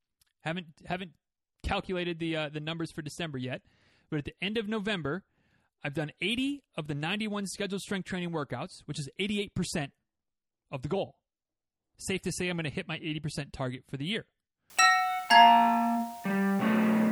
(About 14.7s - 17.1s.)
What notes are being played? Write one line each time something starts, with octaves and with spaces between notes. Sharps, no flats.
F#5 E6 A#6 E7
A#3 F5 A5 A#5 G#6
G3
B2 A3 C#4